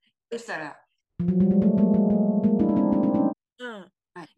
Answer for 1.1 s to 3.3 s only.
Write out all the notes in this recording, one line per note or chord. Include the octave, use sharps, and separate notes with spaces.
F3
F#3
G3
G#3
A3
G#3 A#3
G#3
A3
G#3 A#3
D4 E4
D#4
C4 D4
C4 D4
C4 D4
C#4 D#4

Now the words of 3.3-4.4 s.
うん。はい。